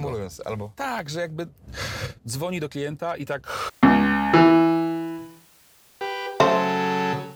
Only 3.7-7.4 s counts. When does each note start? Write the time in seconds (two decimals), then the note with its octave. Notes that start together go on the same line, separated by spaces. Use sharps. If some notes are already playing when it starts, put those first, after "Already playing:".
3.83 C#2
4.33 E3
6.01 G4 B4
6.40 C#3 F#3 A3 A4 C5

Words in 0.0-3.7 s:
Symulując, albo... Tak, że jakby dzwoni do klienta i tak